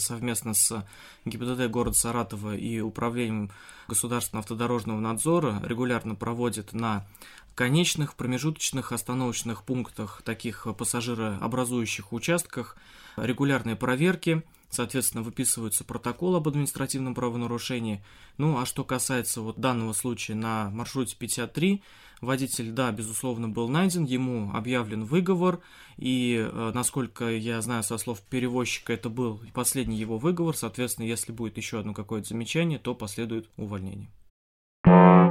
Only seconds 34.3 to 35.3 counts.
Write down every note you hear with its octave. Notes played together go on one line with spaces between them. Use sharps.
F#2 F3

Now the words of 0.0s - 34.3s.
совместно с ГИБДД города Саратова и Управлением государственного автодорожного надзора регулярно проводит на конечных, промежуточных, остановочных пунктах, таких пассажирообразующих участках, регулярные проверки, соответственно, выписываются протокол об административном правонарушении. Ну, а что касается вот данного случая на маршруте 53, водитель, да, безусловно, был найден, ему объявлен выговор, и, э, насколько я знаю со слов перевозчика, это был последний его выговор, соответственно, если будет еще одно какое-то замечание, то последует увольнение.